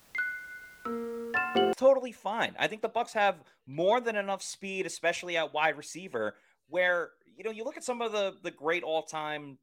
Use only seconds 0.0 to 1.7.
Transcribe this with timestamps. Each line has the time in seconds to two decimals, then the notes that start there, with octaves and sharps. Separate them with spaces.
0.15 F#6 C7
0.85 A#3 E6
1.34 F#5 C6 F6 A6 E7
1.55 F3 A3 G4 C5 F#5 F#7